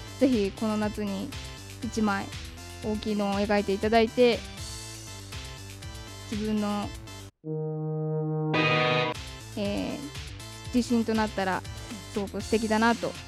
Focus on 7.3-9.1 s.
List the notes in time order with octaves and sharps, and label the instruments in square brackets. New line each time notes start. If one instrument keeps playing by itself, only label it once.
[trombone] D#3
[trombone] D#3 [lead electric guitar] B4 D#5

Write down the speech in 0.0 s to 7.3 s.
ぜひこの夏に 1枚 大きいのを描いていただいて自分の、